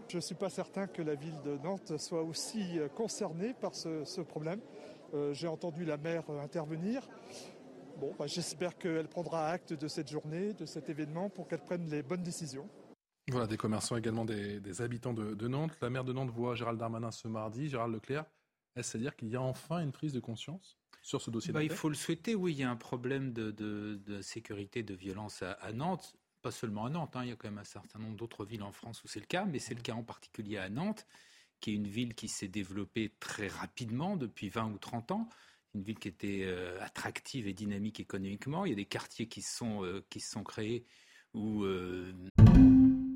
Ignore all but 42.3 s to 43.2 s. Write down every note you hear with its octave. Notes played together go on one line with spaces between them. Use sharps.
A2
F3
C4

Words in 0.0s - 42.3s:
Je ne suis pas certain que la ville de Nantes soit aussi euh, concernée par ce, problème. J'ai entendu la maire intervenir. Bah, j'espère qu'elle prendra acte de cette journée, de cet événement, pour qu'elle prenne les bonnes décisions. Voilà, des commerçants également, des, habitants de, Nantes. La maire de Nantes voit Gérald Darmanin ce mardi. Gérald Leclerc, est-ce à dire qu'il y a enfin une prise de conscience sur ce dossier bah, Il faut le souhaiter, oui. Il y a un problème de, de, sécurité, de violence à, Nantes. Pas seulement à Nantes, hein. il y a quand même un certain nombre d'autres villes en France où c'est le cas, mais c'est le cas en particulier à Nantes, qui est une ville qui s'est développée très rapidement depuis 20 ou 30 ans une ville qui était euh, attractive et dynamique économiquement. Il y a des quartiers qui sont, euh, qui se sont créés où euh,